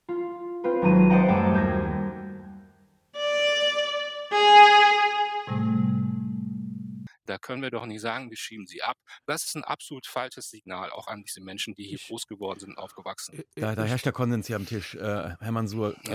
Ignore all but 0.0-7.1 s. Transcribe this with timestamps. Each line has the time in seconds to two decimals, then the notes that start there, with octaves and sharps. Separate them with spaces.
0.09 F4
0.64 C4 F4 B4
0.82 G#1 F#3 D#4 A#5 D#7
1.10 C5 D5 D#5 F#5 G5 A#5
1.28 F#2 G3 A3 A4 G5 A5
1.54 D#2 G6 G#6 A#6
3.17 D5
4.32 G#4
5.47 A2 C3 G3 A3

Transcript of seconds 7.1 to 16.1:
Da können wir doch nicht sagen, wir schieben sie ab. Das ist ein absolut falsches Signal auch an diese Menschen, die hier ich, groß geworden sind und aufgewachsen. Da, da herrscht der Konsens hier am Tisch. Äh, Herr Mansur, ja.